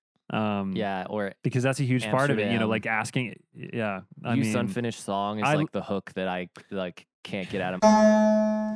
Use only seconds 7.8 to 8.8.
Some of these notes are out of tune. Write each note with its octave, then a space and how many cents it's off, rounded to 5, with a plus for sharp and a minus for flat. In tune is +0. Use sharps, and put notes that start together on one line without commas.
A3 -45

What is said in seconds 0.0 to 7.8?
um Yeah. Or because that's a huge part of it you know like asking yeah i Youth's mean unfinished song is I- like the hook that I like can't get out of